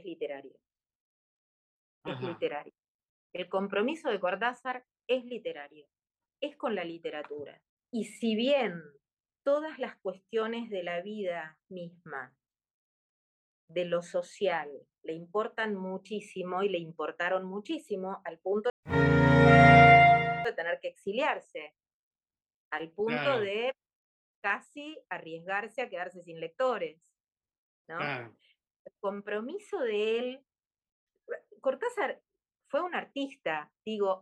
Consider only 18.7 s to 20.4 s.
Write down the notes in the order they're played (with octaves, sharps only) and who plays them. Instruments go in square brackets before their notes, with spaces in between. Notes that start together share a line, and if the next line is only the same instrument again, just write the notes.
[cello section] E2 C#3 A#4
[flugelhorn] F5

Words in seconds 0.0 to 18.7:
literario. Es literario. El compromiso de Cortázar es literario, es con la literatura. Y si bien todas las cuestiones de la vida misma, de lo social, le importan muchísimo y le importaron muchísimo al punto